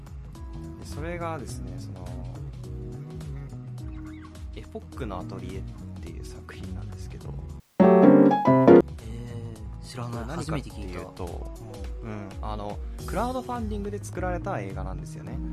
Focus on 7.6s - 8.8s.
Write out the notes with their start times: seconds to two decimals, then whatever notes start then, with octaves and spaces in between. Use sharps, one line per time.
7.80 F#3 A3 G4
8.03 D3 G3 A#3 C4 C#4
8.31 G#5
8.45 C3 B5
8.67 F3 G#3 B3 C#4 F4 A#4